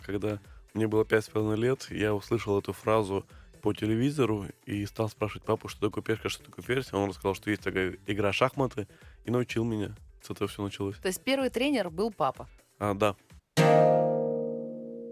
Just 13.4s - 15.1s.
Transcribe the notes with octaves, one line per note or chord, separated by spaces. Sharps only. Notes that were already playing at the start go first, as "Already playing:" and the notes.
D#3 F3 A#3 D4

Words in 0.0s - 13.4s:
Когда мне было пять с половиной лет, я услышал эту фразу по телевизору и стал спрашивать папу, что такое пешка, что такое ферзь. Он рассказал, что есть такая игра шахматы, и научил меня. С этого все началось. То есть первый тренер был папа. А, да,